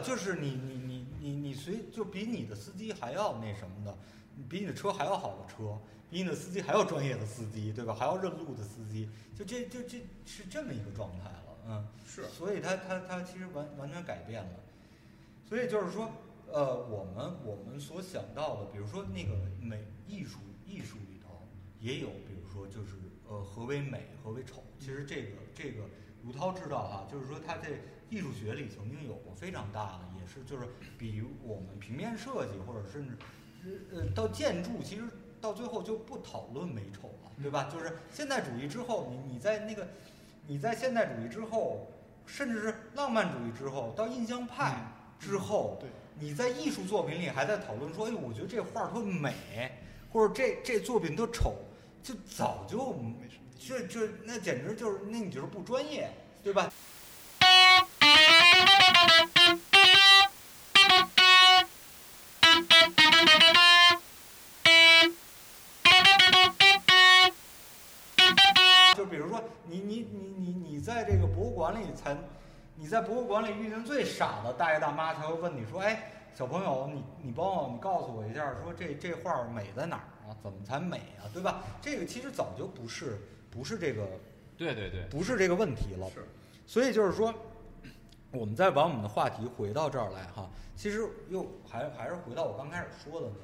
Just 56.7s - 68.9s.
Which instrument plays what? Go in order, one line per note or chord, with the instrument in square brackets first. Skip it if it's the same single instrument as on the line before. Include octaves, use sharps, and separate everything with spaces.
[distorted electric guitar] F#4
D4
D#4
E4
F4
F#4
G4
F#4
F4
E4
F4
G4
F#4
G4
G4
F#4
F#4
E4
E4
D#4
E4
D#4
E4
F4
E4
F4
F#4
G4
F#4
F#4
G4
F#4
F#4
G4
F#4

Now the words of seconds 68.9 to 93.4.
就比如说你你你你你在这个博物馆里才，你在博物馆里遇见最傻的大爷大妈才会问你说，哎，小朋友，你你帮我你告诉我一下，说这这画儿美在哪儿啊？怎么才美啊？对吧？这个其实早就不是不是这个对对对，不是这个问题了。是所以就是说，我们再把我们的话题回到这儿来哈，其实又还还是回到我刚开始说的